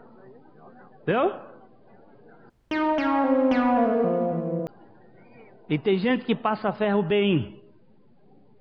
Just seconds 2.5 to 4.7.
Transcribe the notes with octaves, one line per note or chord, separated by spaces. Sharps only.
D#4
C#4
C4
B3
A#3
A3
A#3
F3
E3